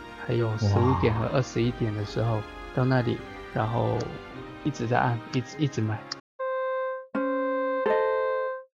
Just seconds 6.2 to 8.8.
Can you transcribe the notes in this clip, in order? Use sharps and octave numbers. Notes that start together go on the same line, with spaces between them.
C5
C#4 C5
A4 C5 D#5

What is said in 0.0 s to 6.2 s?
还有十五点和二十一点的时候到那里，然后一直在按，一直一直买。